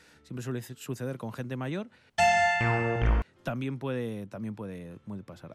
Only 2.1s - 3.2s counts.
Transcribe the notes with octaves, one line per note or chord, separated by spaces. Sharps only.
F5 A5
A#2
A1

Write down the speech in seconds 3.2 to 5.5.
también puede, también puede, puede pasar.